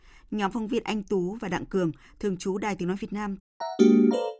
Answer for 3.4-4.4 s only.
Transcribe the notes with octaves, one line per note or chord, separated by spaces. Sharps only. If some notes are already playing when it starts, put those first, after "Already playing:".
E5 F#5 A#5
G#3 A#3 D4 F#4 G4
A4 B4 C5 D5 F5 A#5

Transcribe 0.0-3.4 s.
Nhóm phóng viên Anh Tú và Đặng Cường, thường trú Đài Tiếng Nói Việt Nam